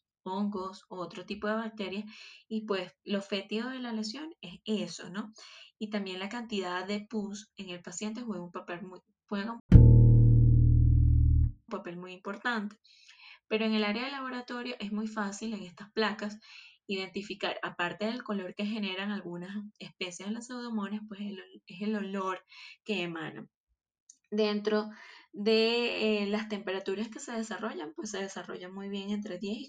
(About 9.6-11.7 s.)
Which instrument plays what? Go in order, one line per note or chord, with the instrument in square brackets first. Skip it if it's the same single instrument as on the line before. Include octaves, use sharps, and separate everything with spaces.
[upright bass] D#1 D4